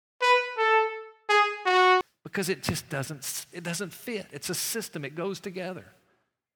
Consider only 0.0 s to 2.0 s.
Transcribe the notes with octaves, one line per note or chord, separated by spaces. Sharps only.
B4
A4
G#4
F#4